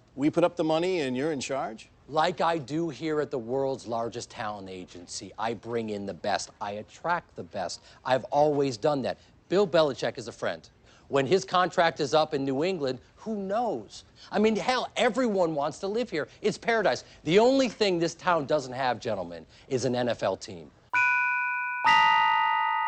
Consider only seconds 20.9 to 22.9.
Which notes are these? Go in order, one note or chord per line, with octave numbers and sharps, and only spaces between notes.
B5 F#6 D7 D#7
A5 A#5 D#6 A#6 B6 F7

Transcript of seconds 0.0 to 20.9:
We put up the money and you're in charge? Like I do here at the world's largest talent agency, I bring in the best. I attract the best. I've always done that. Bill Belichick is a friend. When his contract is up in New England, who knows? I mean, hell, everyone wants to live here. It's paradise. The only thing this town doesn't have, gentlemen, is an NFL team.